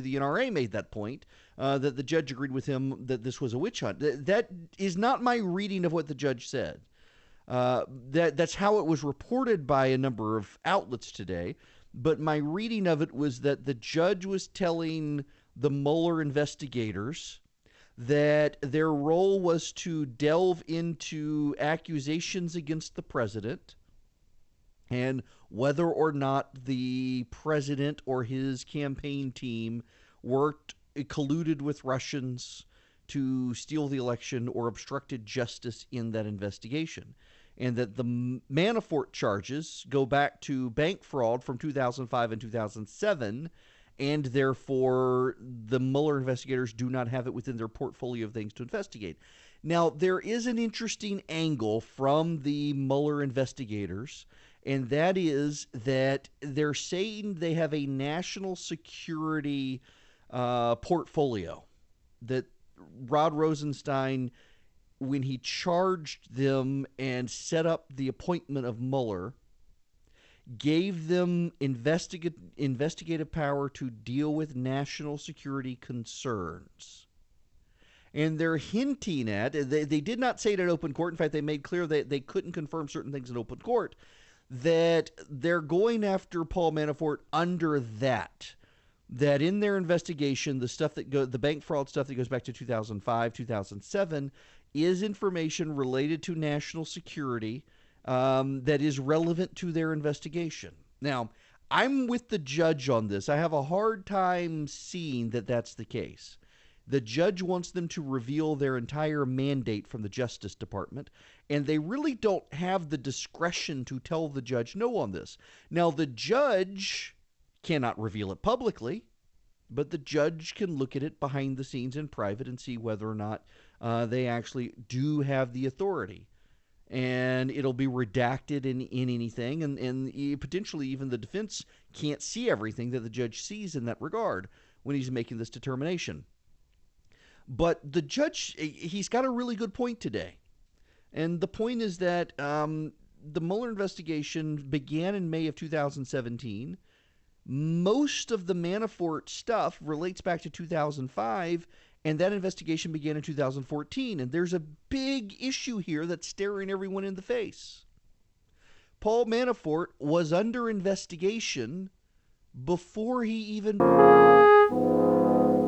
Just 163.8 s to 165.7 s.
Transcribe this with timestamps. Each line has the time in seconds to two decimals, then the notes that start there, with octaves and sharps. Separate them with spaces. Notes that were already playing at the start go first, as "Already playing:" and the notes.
Already playing: F2 C#3 F3 A#3
163.97 G#4
164.70 G#2 F3 G#3 B3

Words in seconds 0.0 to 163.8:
the NRA, made that point uh, that the judge agreed with him that this was a witch hunt. That is not my reading of what the judge said. Uh, that that's how it was reported by a number of outlets today. But my reading of it was that the judge was telling the Mueller investigators that their role was to delve into accusations against the president and whether or not the president or his campaign team worked eh, colluded with Russians to steal the election or obstructed justice in that investigation. And that the Manafort charges go back to bank fraud from 2005 and 2007 and therefore the Mueller investigators do not have it within their portfolio of things to investigate. Now, there is an interesting angle from the Mueller investigators, and that is that they're saying they have a national security uh, portfolio. That Rod Rosenstein, when he charged them and set up the appointment of Mueller, gave them investigative power to deal with national security concerns. And they're hinting at, they, they did not say it in open court. In fact, they made clear that they couldn't confirm certain things in open court, that they're going after Paul Manafort under that. That in their investigation, the stuff that go, the bank fraud stuff that goes back to 2005, 2007, is information related to national security um, that is relevant to their investigation. Now, I'm with the judge on this. I have a hard time seeing that that's the case. The judge wants them to reveal their entire mandate from the Justice Department, and they really don't have the discretion to tell the judge no on this. Now, the judge cannot reveal it publicly, but the judge can look at it behind the scenes in private and see whether or not uh, they actually do have the authority and it'll be redacted in, in anything. And, and potentially even the defense can't see everything that the judge sees in that regard when he's making this determination. But the judge he's got a really good point today. And the point is that um, the Mueller investigation began in May of 2017 most of the Manafort stuff relates back to 2005 and that investigation began in 2014. And there's a big issue here that's staring everyone in the face. Paul Manafort was under investigation before he even